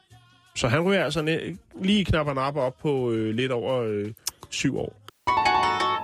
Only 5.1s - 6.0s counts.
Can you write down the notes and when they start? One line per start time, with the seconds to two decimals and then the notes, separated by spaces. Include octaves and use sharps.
5.27 F#4 B5
5.37 A5
5.45 F#4 G#5
5.54 A5
5.63 A4 A#5
5.80 F#4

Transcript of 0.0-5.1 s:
Så han ryger altså ned, lige knapper napper op på øh, lidt over øh, syv år.